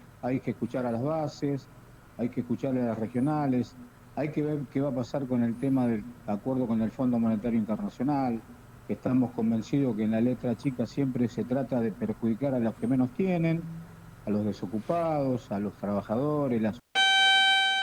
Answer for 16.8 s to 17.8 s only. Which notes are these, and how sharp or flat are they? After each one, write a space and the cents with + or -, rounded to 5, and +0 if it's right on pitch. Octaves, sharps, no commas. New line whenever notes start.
G5 -20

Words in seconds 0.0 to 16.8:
hay que escuchar a las bases, hay que escuchar a las regionales, hay que ver qué va a pasar con el tema del acuerdo con el Fondo Monetario Internacional, que estamos convencidos que en la letra chica siempre se trata de perjudicar a los que menos tienen, a los desocupados, a los trabajadores,